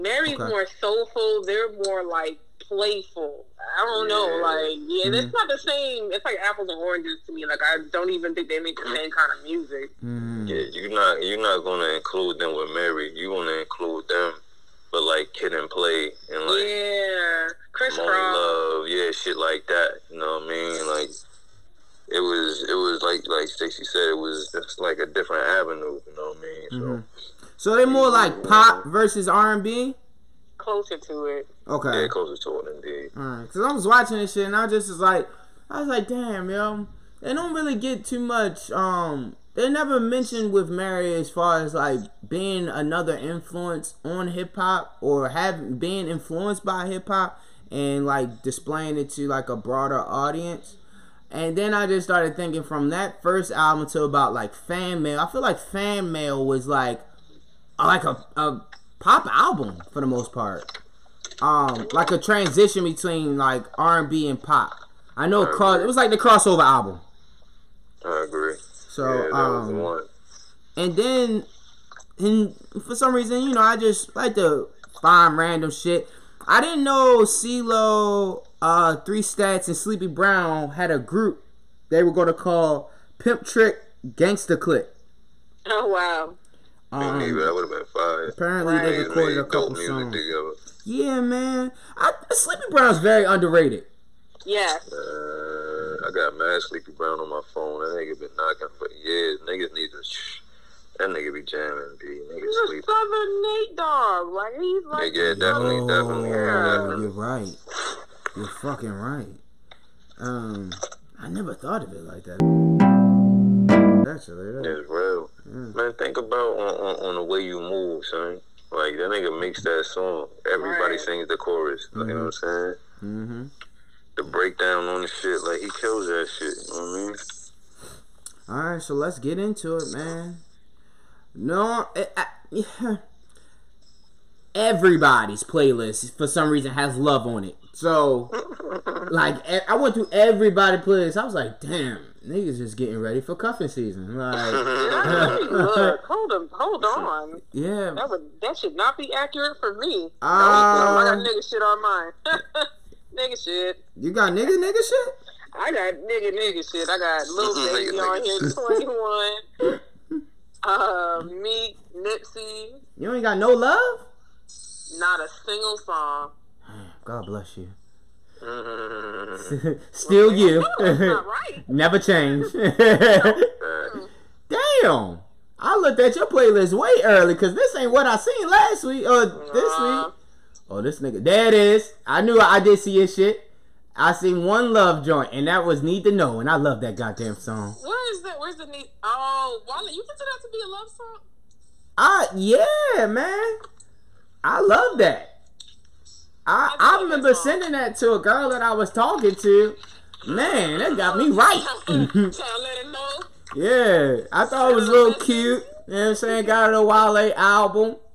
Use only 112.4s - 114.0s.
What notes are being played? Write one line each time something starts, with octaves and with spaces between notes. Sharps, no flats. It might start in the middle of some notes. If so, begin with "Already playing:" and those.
Already playing: E3 A#3 C#4 G4 A#4
A#2 G3 C4
G#2 G3 A#3 E4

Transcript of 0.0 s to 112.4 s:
Mary's Okay. more soulful. They're more like playful. I don't know, like yeah, Mm-hmm. it's not the same. It's like apples and oranges to me. Like I don't even think they make the same kind of music. Mm. Yeah, you're not you're not gonna include them with Mary. You're gonna include them with like Kid and Play and like yeah, Chris More Cross. Love, yeah, shit like that. You know what I mean? Like it was it was like like Stacey said, it was just like a different avenue, you know what I mean? So Mhm. So they're more like pop versus R and B. Closer to it. Okay. yeah, closer to it indeed. Alright, cause I was watching this shit and I just was like, I was like, damn, yo, they don't really get too much. Um, they never mentioned with Mary as far as like being another influence on hip hop or having being influenced by hip hop and like displaying it to like a broader audience. And then I just started thinking from that first album to about like fan mail. I feel like fan mail was like like a, a pop album for the most part um like a transition between like R&B and pop. I know it cross it was like the crossover album. I agree. So yeah, that was the um one. and then and for some reason, you know, I just like to find random shit. I didn't know CeeLo, uh, Three Stacks, and Sleepy Brown had a group they were going to call Pimp Trick Gangsta Click. Oh wow. Um, Maybe that would have been fire. apparently they Niggas recorded made a couple dope music songs. together. Yeah, man. I, Sleepy Brown's very underrated. Yeah. Uh, I got Mad Sleepy Brown on my phone. That nigga been knocking for years. Niggas need to. Shh. That nigga be jamming, B. Nigga He's a sleep. southern Nate Dogg. Like he's like Yeah, definitely, Yo, definitely, definitely. You're right. You're fucking right. Um, I never thought of it like that.